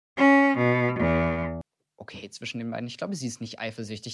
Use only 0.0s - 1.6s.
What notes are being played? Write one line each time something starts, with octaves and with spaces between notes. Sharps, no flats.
C#4
B2
E2